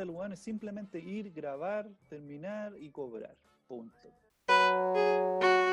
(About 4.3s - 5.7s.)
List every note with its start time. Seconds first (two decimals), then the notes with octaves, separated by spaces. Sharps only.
4.49 F#3 B4
4.95 G#4
5.41 F#4